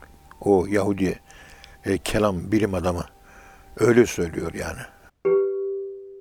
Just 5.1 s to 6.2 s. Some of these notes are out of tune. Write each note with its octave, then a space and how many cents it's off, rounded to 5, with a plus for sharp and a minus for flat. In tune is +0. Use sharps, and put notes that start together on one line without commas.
G4 +0 B4 +0